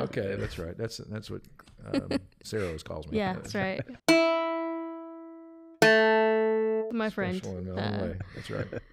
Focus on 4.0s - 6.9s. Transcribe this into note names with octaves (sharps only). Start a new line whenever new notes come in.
E4
A3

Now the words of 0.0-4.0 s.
okay, that's right. That's that's what um, Sarah always calls me. Yeah, that's right.